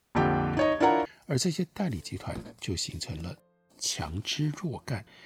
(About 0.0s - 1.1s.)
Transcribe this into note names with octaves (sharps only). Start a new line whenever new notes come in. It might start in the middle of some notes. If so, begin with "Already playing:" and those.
A#1 F2 D3 G4 G5
D#4 C#5 D#5
D4 E4 F4 A#4 F#5 A#5